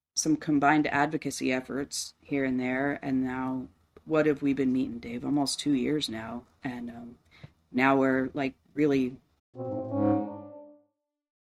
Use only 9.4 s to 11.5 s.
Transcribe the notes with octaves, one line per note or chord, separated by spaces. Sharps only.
B2 C4
G#2
A2
A2
G#2 C#4
D4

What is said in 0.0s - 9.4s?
some combined advocacy efforts here and there. And now, what have we been meeting, Dave? Almost two years now, and um, now we're like really